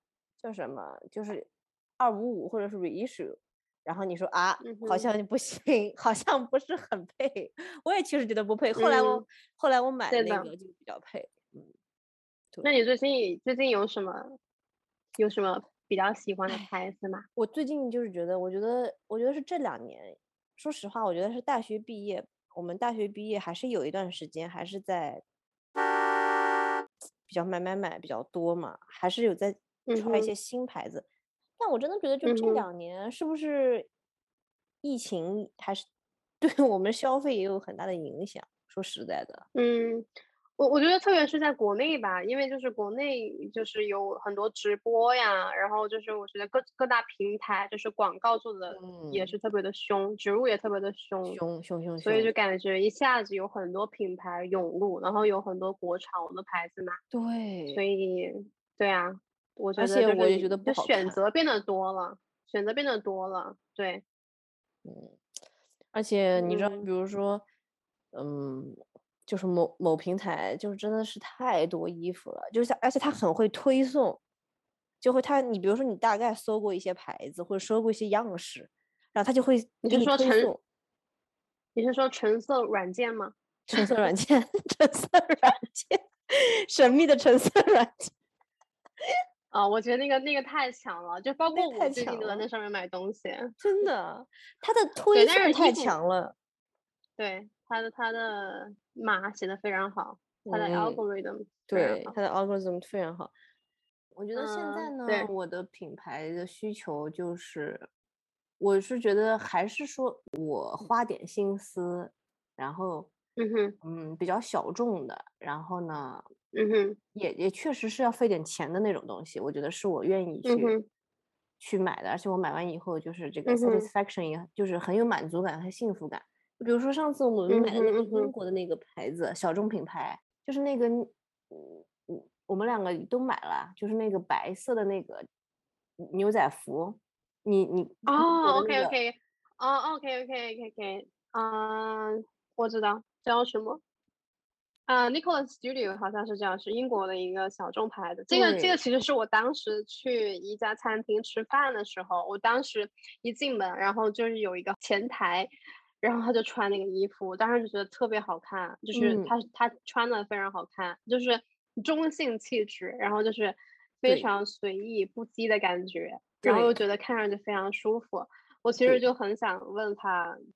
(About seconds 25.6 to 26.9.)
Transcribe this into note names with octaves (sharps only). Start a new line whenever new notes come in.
D4 F#4 G4 A#4